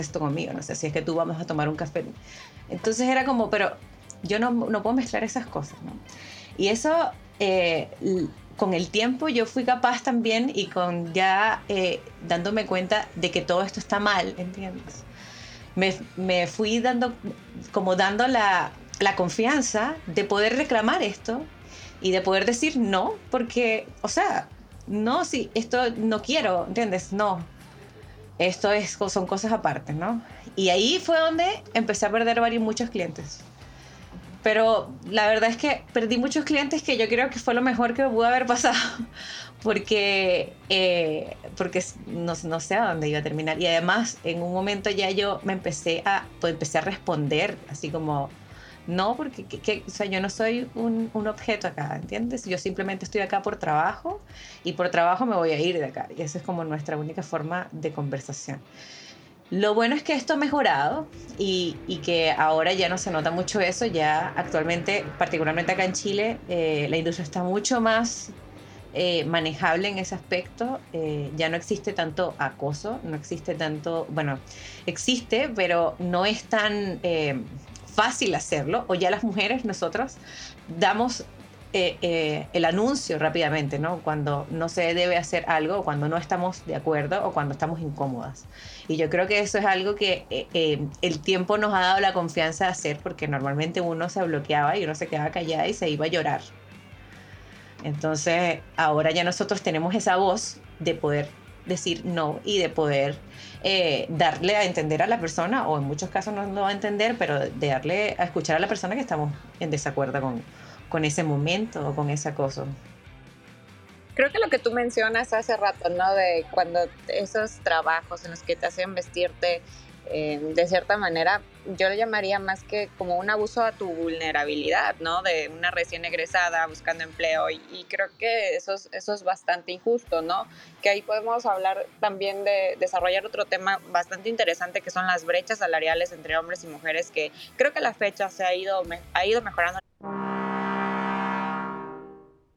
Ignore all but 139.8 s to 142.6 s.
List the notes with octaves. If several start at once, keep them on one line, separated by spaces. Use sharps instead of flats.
C2 D#3 G3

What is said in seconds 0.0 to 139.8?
esto conmigo, no sé, si es que tú vamos a tomar un café. Entonces era como, pero yo no, no puedo mezclar esas cosas, ¿no? Y eso, eh, con el tiempo yo fui capaz también y con ya eh, dándome cuenta de que todo esto está mal, ¿entiendes? Me, me fui dando, como dando la, la confianza de poder reclamar esto y de poder decir no, porque, o sea, no, sí, esto no quiero, ¿entiendes? No. Esto es, son cosas aparte, ¿no? Y ahí fue donde empecé a perder varios, muchos clientes. pero la verdad es que perdí muchos clientes que yo creo que fue lo mejor que me pudo haber pasado, porque, eh, porque no, no, sé a dónde iba a terminar. Y además, en un momento ya yo me empecé a, pues empecé a responder, así como, no, porque que, o sea, yo no soy un, objeto acá, ¿entiendes? Yo simplemente estoy acá por trabajo y por trabajo me voy a ir de acá. Y esa es como nuestra única forma de conversación. Lo bueno es que esto ha mejorado y, y, que ahora ya no se nota mucho eso, ya actualmente, particularmente acá en Chile, eh, la industria está mucho más eh, manejable en ese aspecto, eh, ya no existe tanto acoso, no existe tanto, bueno, existe, pero no es tan fácil hacerlo, o ya las mujeres, nosotros, damos eh, eh, el anuncio rápidamente, ¿no? Cuando no se debe hacer algo, cuando no estamos de acuerdo, o cuando estamos incómodas. Y yo creo que eso es algo que eh, el tiempo nos ha dado la confianza de hacer, porque normalmente uno se bloqueaba y uno se quedaba callada y se iba a llorar. Entonces, ahora ya nosotros tenemos esa voz de poder decir no y de poder darle a entender a la persona, o en muchos casos no lo va a entender, pero de darle a escuchar a la persona que estamos en desacuerdo con, con ese momento o con ese acoso. Creo que lo que tú mencionas hace rato, ¿no? De cuando esos trabajos en los que te hacen vestirte eh, de cierta manera, yo lo llamaría más que como un abuso a tu vulnerabilidad, ¿no? De una recién egresada buscando empleo y, y, creo que eso es, eso es bastante injusto, ¿no? Que ahí podemos hablar también de desarrollar otro tema bastante interesante que son las brechas salariales entre hombres y mujeres que creo que a la fecha se ha ido, ha ido mejorando